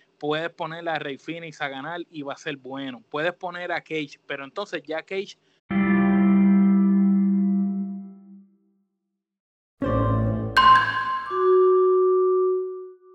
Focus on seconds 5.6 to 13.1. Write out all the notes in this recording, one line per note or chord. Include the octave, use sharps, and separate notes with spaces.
G3 E4 F4 G4
A1 C#4 C5 D5
C6 E6 G6
C6 G#6
F#4 D6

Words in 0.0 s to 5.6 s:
Puedes poner a Rey Phoenix a ganar y va a ser bueno. Puedes poner a Cage, pero entonces ya Cage